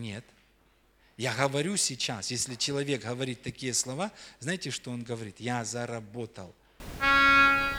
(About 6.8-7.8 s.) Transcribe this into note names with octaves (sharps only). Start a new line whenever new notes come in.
C#4